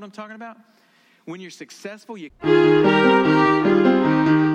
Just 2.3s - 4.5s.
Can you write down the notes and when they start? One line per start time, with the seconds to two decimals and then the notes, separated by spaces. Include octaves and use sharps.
2.43 D#3 F4 G#4
2.64 D#3
2.84 G3 G4 A#4
3.04 C4
3.24 D#3 G4 A#4
3.45 D#3
3.65 G3 F4 G#4
3.85 C4
4.05 D#3 D#4 G4
4.26 D#3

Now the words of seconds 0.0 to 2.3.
what I'm talking about? When you're successful, you